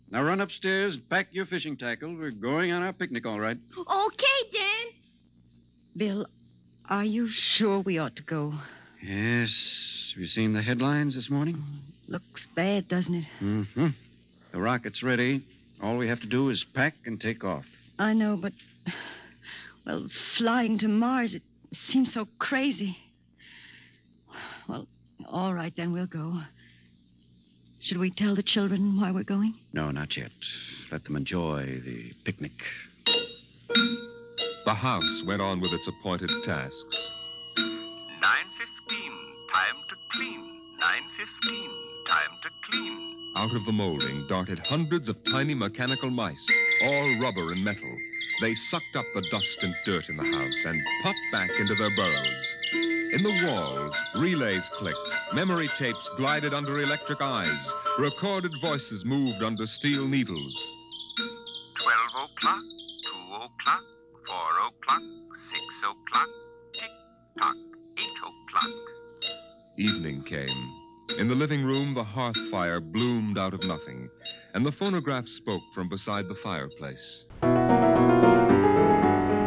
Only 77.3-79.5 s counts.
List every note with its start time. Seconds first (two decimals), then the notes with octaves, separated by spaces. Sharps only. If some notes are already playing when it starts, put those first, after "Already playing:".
77.42 B2 E4
77.56 F#4
77.69 F#3 A#3 F#4
77.82 E4
77.95 B2 E4
78.09 F4
78.23 F#3 A#3 F4
78.36 F#4
78.49 G2 G4
78.63 G#4
78.76 E3 G#3 A4
78.90 G#4
79.02 G2 F#4
79.29 G#3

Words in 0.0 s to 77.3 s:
Now run upstairs, pack your fishing tackle. We're going on our picnic, all right. Okay, Dad. Bill, are you sure we ought to go? Yes. Have you seen the headlines this morning? Looks bad, doesn't it? Mm-hmm. The rocket's ready. All we have to do is pack and take off. I know, but. Well, flying to Mars, it seems so crazy. Well, all right, then we'll go. Should we tell the children why we're going? No, not yet. Let them enjoy the picnic. The house went on with its appointed tasks. Nine fifteen. Time to clean. Nine fifteen. Time to clean. Out of the molding darted hundreds of tiny mechanical mice, all rubber and metal. They sucked up the dust and dirt in the house and popped back into their burrows. In the walls, relays clicked, memory tapes glided under electric eyes, recorded voices moved under steel needles. Twelve o'clock, Evening came. In the living room, the hearth fire bloomed out of nothing, and the phonograph spoke from beside the fireplace.